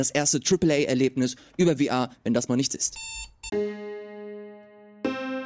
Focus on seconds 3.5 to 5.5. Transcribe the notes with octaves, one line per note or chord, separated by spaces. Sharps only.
G#3
C4